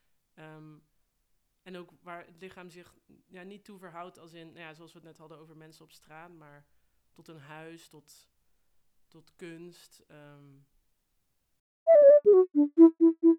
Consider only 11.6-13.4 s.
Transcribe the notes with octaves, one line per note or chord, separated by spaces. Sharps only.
E5
D5
C#5
D5
G#4
F#4
D4
E4
E4
E4